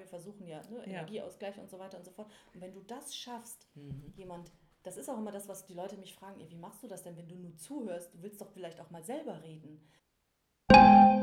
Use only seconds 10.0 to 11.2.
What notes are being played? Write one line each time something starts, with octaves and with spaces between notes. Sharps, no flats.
G#3 B3 C5 G5 G#5